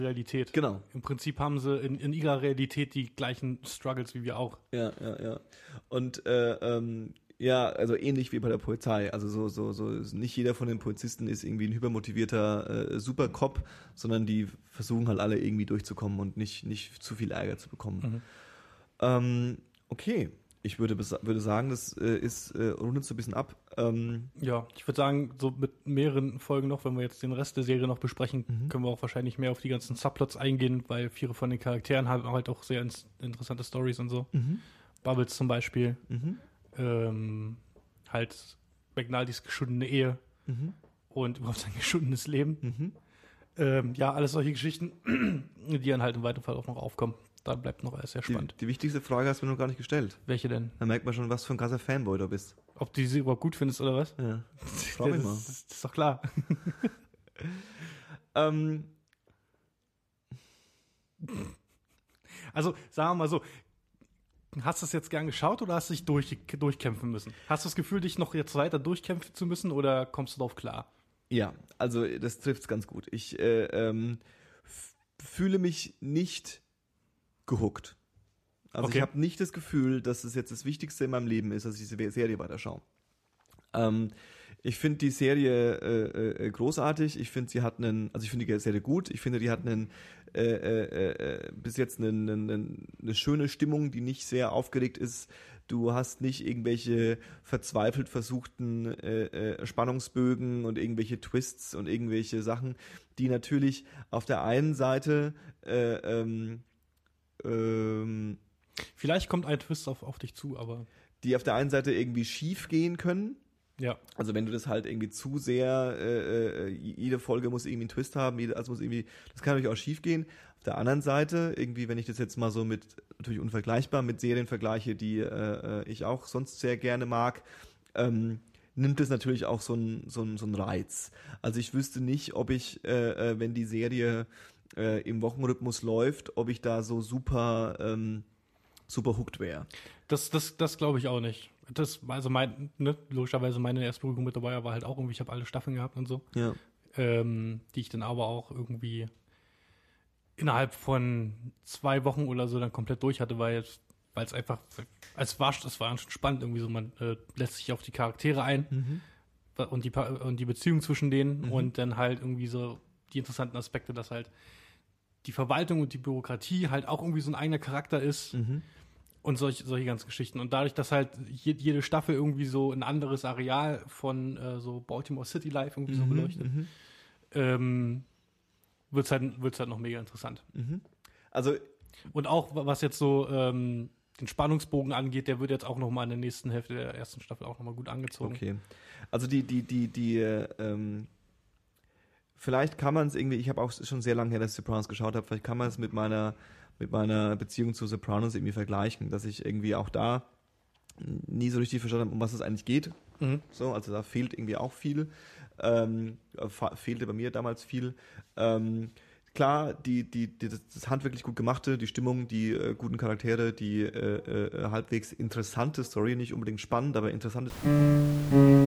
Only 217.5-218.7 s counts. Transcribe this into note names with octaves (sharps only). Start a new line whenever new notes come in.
D3
C#3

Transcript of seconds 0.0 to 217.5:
Realität. Genau. Im Prinzip haben sie in, in ihrer Realität die gleichen Struggles wie wir auch. Ja, ja, ja. Und äh, ähm, ja, also ähnlich wie bei der Polizei. Also so, so, so nicht jeder von den Polizisten ist irgendwie ein hypermotivierter äh, Supercop, sondern die versuchen halt alle irgendwie durchzukommen und nicht, nicht zu viel Ärger zu bekommen. Ähm, okay. Ich würde, würde sagen, das äh, ist äh, rundet so ein bisschen ab. Ähm, Ja, ich würde sagen, so mit mehreren Folgen noch, wenn wir jetzt den Rest der Serie noch besprechen, Mhm. können wir auch wahrscheinlich mehr auf die ganzen Subplots eingehen, weil viele von den Charakteren haben halt auch sehr interessante Stories und so. Bubbles zum Beispiel, mhm, ähm, halt McNaldys geschundene Ehe mhm, und überhaupt sein geschundenes Leben. mhm. Ähm, ja, alles solche Geschichten, die dann halt im weiteren Fall auch noch aufkommen. Da bleibt noch alles sehr Die, spannend. die wichtigste Frage hast du mir noch gar nicht gestellt. Welche denn? Da merkt man schon, was für ein krasser Fanboy du bist. Ob du sie überhaupt gut findest oder was? Ja. Frag das, mich mal. ist, das ist doch klar. Ähm, Also, sagen wir mal so, hast du es jetzt gern geschaut oder hast du dich durch, durchkämpfen müssen? Hast du das Gefühl, dich noch jetzt weiter durchkämpfen zu müssen oder kommst du darauf klar? Ja, also das trifft's ganz gut. Ich äh, ähm, fühle mich nicht gehuckt. Also Okay. ich habe nicht das Gefühl, dass es jetzt das Wichtigste in meinem Leben ist, dass ich diese Serie weiterschaue. Ähm, ich finde die Serie äh, äh, großartig. Ich finde, sie hat einen, also ich finde die Serie gut. Ich finde, die hat einen äh, äh, äh, bis jetzt einen, einen, eine schöne Stimmung, die nicht sehr aufgeregt ist. Du hast nicht irgendwelche verzweifelt versuchten äh, äh, Spannungsbögen und irgendwelche Twists und irgendwelche Sachen, die natürlich auf der einen Seite äh, ähm, ähm, Vielleicht kommt ein Twist auf, auf dich zu, aber die auf der einen Seite irgendwie schief gehen können, ja. Also wenn du das halt irgendwie zu sehr, äh, äh, jede Folge muss irgendwie einen Twist haben, jede, also muss irgendwie, das kann natürlich auch schief gehen. Auf der anderen Seite, irgendwie, wenn ich das jetzt mal so mit, natürlich unvergleichbar, mit Serien vergleiche, die äh, äh, ich auch sonst sehr gerne mag, ähm, nimmt es natürlich auch so einen so einen- so einen Reiz. Also ich wüsste nicht, ob ich, äh, äh, wenn die Serie äh, im Wochenrhythmus läuft, ob ich da so super, ähm, super hooked wäre. Das, das, das glaube ich auch nicht. Das, also mein, ne, logischerweise meine erste Berührung mit dabei war halt auch irgendwie, ich habe alle Staffeln gehabt und so, Ja. ähm, die ich dann aber auch irgendwie innerhalb von zwei Wochen oder so dann komplett durch hatte, weil es, weil es einfach, es war, es war schon spannend irgendwie so, man äh, lässt sich auf die Charaktere ein und die und die Beziehung zwischen denen und dann halt irgendwie so die interessanten Aspekte, dass halt die Verwaltung und die Bürokratie halt auch irgendwie so ein eigener Charakter ist und solche, solche ganzen Geschichten. Und dadurch, dass halt je, jede Staffel irgendwie so ein anderes Areal von äh, so Baltimore City Life irgendwie so beleuchtet, ähm, wird's halt, wird's halt noch mega interessant. Also Und auch was jetzt so ähm, den Spannungsbogen angeht, der wird jetzt auch noch mal in der nächsten Hälfte der ersten Staffel auch noch mal gut angezogen. Okay. Also die, die, die, die, äh, ähm, vielleicht kann man es irgendwie, ich habe auch schon sehr lange her, dass ich Sopranos geschaut habe, vielleicht kann man es mit meiner, mit meiner Beziehung zu Sopranos irgendwie vergleichen, dass ich irgendwie auch da nie so richtig verstanden habe, um was es eigentlich geht. Mhm. So, also da fehlt irgendwie auch viel. Ähm, fehlte bei mir damals viel. Ähm, klar, die, die, die, das das handwerklich gut gemachte, die Stimmung, die äh, guten Charaktere, die äh, äh, halbwegs interessante Story, nicht unbedingt spannend, aber interessante